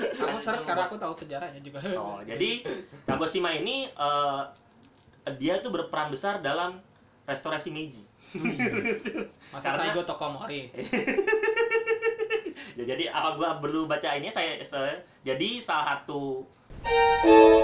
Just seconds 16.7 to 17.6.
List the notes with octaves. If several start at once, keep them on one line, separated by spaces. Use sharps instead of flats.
A#4 G5 A#5
E4 A4 C#5 D#5 A5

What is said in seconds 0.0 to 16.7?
Kamu search karena aku tahu sejarahnya juga. Oh, jadi Kagoshima ini eh, dia tuh berperan besar dalam restorasi Meiji. Masuk Karena- Saigo Tokomori. Ya, jadi apa gua perlu baca ini saya, saya jadi salah satu